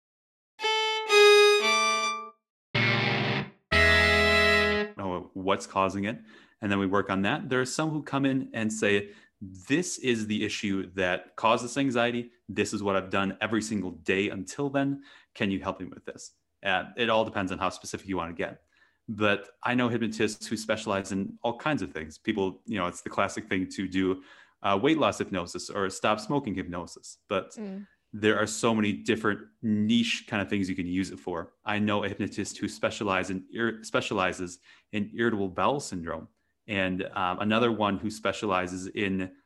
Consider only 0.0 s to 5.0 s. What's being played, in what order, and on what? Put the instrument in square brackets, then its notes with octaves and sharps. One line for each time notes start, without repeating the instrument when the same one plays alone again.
[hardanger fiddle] A4
G#4 D#6
A3 D6
[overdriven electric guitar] C#2 G3 [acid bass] A#2
[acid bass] E2 [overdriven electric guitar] G#3 [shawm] E5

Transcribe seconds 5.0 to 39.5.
know what's causing it, and then we work on that. There are some who come in and say, this is the issue that causes anxiety. This is what I've done every single day until then. Can you help me with this? Uh, it all depends on how specific you want to get. But I know hypnotists who specialize in all kinds of things. People, you know, it's the classic thing to do uh, weight loss hypnosis or stop smoking hypnosis. But mm. there are so many different niche kind of things you can use it for. I know a hypnotist who specialize in ir- specializes in irritable bowel syndrome, and um, another one who specializes in